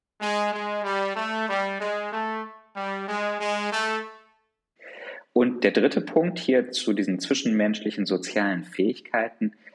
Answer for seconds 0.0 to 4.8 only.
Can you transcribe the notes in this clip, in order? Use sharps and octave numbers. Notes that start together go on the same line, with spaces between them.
G#3
G#3
G3
A3
G3
G#3
A3
G3
G#3
G#3
A3